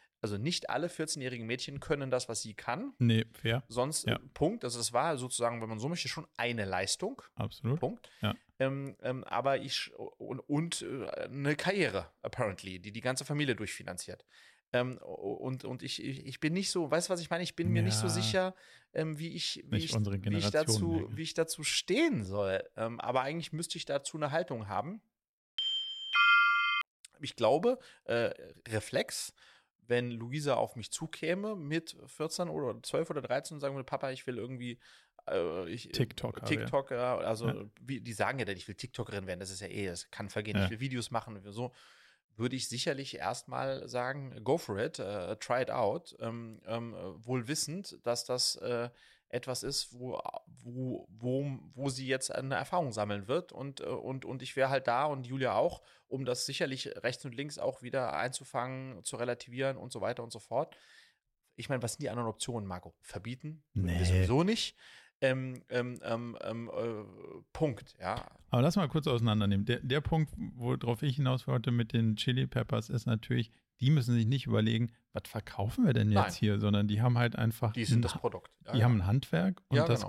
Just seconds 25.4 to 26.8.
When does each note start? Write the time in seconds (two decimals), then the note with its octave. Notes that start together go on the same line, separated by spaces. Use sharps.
25.58 G7
26.13 D6 F6 C7 D#7 G7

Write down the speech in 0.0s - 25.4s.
also nicht alle 14-jährigen Mädchen können das, was sie kann. Nee, fair. Sonst, ja. äh, Punkt. Also es war sozusagen, wenn man so möchte, schon eine Leistung. Absolut. Punkt. Ja. Ähm, ähm, aber ich, und, und äh, eine Karriere, apparently, die die ganze Familie durchfinanziert. Ähm, und und ich, ich bin nicht so, weißt du, was ich meine? Ich bin mir ja. nicht so sicher, ähm, wie, ich, wie, ich, wie, ich dazu, wie ich dazu stehen soll. Ähm, aber eigentlich müsste ich dazu eine Haltung haben.